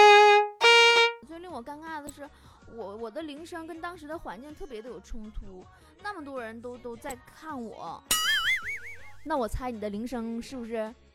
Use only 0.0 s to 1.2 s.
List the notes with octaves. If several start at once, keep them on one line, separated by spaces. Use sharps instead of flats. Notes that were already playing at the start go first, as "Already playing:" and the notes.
Already playing: G#4
A#4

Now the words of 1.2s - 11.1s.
最令我尴尬的是，我我的铃声跟当时的环境特别的有冲突，那么多人都都在看我。那我猜你的铃声是不是？